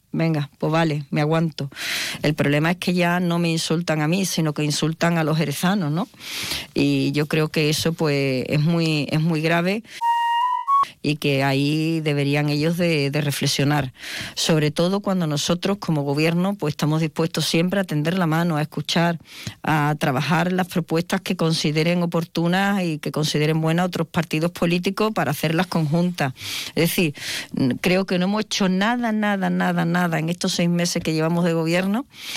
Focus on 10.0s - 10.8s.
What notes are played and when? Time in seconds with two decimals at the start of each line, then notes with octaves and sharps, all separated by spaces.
10.01 A#5
10.41 B5
10.68 C#6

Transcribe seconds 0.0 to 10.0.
Venga, pues vale, me aguanto. El problema es que ya no me insultan a mí, sino que insultan a los jerezanos, ¿no? Y yo creo que eso pues es muy, es muy grave